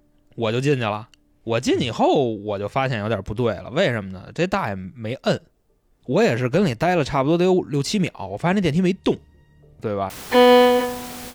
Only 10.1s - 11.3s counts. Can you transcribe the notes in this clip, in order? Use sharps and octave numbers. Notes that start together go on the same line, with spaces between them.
B3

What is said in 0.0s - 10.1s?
我就进去了。我进去以后，我就发现有点不对了。为什么呢？这大爷没摁，我也是跟里待了差不多得有六七秒，我发现那电梯没动，对吧？